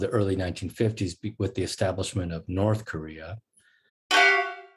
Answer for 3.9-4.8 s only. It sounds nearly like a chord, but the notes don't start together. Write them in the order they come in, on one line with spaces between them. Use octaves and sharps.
F#4 G4 F5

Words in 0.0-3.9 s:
the early 1950s with the establishment of North Korea.